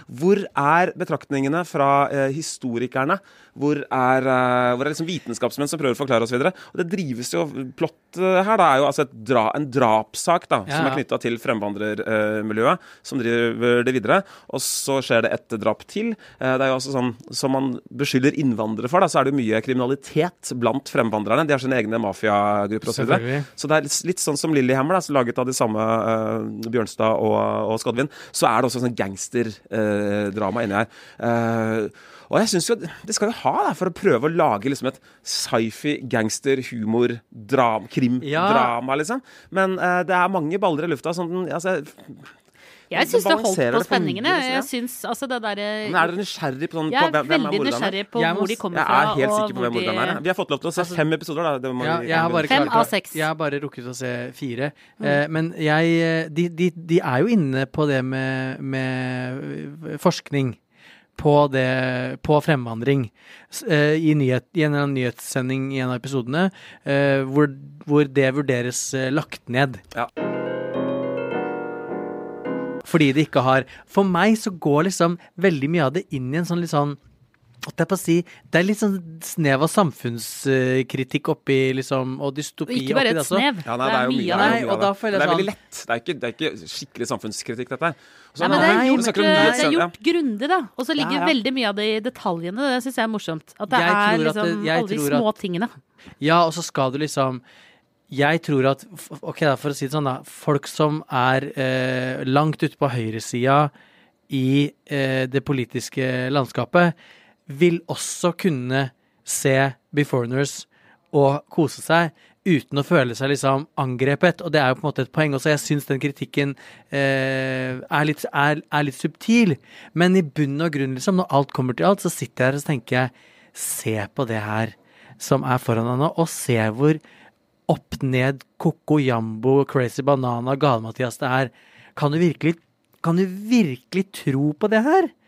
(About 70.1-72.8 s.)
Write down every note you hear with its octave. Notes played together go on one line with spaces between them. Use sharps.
C3 F3 G#3 C4 D#4 A#4
B4
C5
C3 F3 G#3 C4 D#4 C#5
C#5
B4
A#4
F3 G#3 B3 D4 F#4 A#4
F3 G#3 B3 D4 F#4
C#3 F3 G#3 C4 D#4 B4